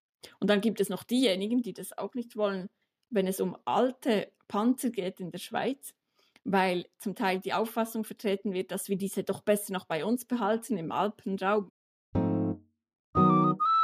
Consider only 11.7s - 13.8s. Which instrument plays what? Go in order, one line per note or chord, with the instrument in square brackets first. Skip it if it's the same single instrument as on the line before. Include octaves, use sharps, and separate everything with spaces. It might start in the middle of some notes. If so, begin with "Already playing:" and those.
[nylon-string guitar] G#2 F3 A3 C4 D#4
[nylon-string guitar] D#3 F#3 B3 D#4 [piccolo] D#6
[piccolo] D6
D#6
D#6
E6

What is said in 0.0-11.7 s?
Und dann gibt es noch diejenigen, die das auch nicht wollen, wenn es um alte Panzer geht in der Schweiz, weil zum Teil die Auffassung vertreten wird, dass wir diese doch besser noch bei uns behalten im Alpenraum,